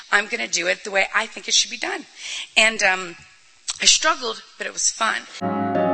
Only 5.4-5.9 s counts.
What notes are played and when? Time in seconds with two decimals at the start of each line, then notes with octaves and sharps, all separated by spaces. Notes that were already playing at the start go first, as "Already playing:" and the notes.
Already playing: G#2 F#3 C#4 F5
5.75 F#3 C#4 D#5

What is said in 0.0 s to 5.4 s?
I'm gonna do it the way I think it should be done. And, um, I struggled, but it was fun.